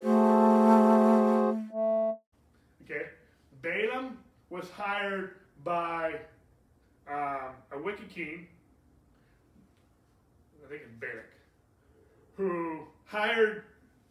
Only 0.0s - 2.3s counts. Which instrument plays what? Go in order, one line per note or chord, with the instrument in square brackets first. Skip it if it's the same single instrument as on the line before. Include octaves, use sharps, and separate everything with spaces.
[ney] A3 [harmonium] F#4 G#4 C5
[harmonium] A3